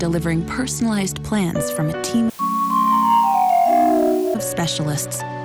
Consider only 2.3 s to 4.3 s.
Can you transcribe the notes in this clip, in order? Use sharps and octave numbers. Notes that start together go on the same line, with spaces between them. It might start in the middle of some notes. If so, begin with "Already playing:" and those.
F#3 A3 C#4 C#6
C6
C6
A#5
G5
F#5
F5
B3 D#4 F#4 E5
D#5